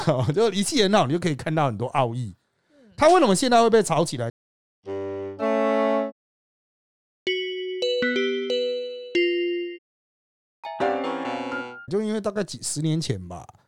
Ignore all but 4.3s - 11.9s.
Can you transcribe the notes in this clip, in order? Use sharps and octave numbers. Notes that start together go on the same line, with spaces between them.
G2
A3 C#4
F#4
B4
B3
G4
B4
F4
E5 G#5 A#5
G2 C4 C#4 G4 D5 F5 F#5 F#6
E3 B4 A#5 C#6
B2 G5
F6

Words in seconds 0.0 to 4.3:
就仪器很好，你就可以看到很多奥义。它为什么现在会被炒起来？